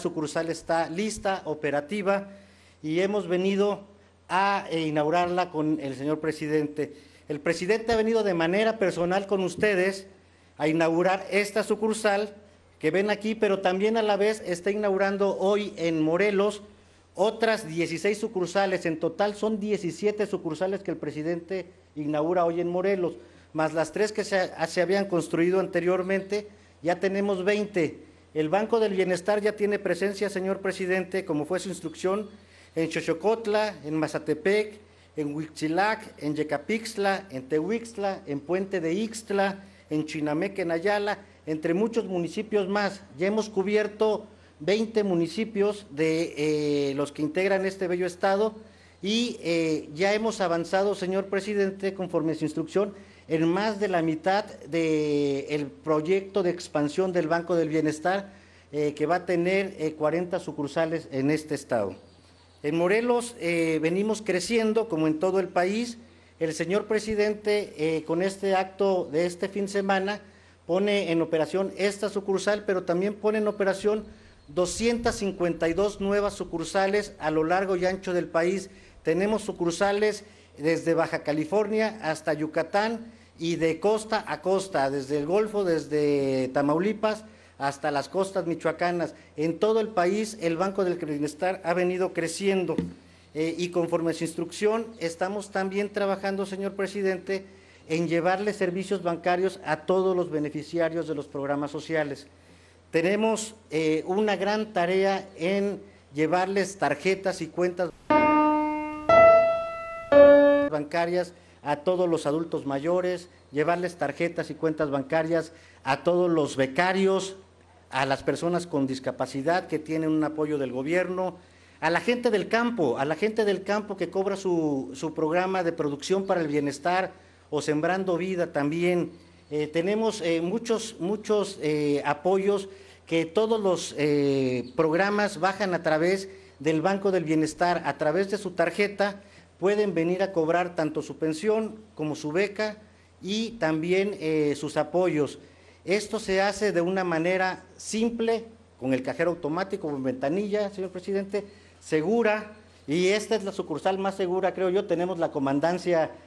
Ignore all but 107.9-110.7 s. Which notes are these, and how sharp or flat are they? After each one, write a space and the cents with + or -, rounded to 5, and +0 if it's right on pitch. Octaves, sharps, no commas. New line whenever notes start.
D#4 -45
E5 +15
D4 -45